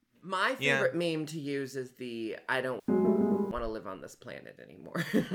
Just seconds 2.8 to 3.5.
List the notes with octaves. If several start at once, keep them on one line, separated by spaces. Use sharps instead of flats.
F#3 G#3
G3 A3
G#3
G3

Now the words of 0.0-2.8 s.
My Yeah. favorite meme to use is the I don't